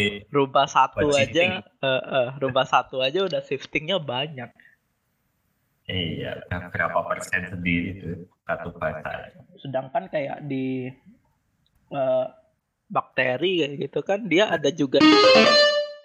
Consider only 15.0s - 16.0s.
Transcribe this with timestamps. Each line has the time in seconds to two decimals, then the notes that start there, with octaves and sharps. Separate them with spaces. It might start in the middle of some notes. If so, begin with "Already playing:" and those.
15.01 D#4
15.12 G#4
15.23 C5
15.35 A3
15.46 D5